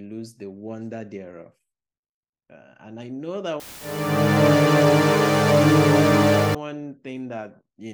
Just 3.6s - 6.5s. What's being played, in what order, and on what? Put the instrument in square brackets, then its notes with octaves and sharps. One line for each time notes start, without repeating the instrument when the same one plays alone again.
[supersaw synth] G#2 D3 D#3 D5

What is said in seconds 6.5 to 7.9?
one thing that, you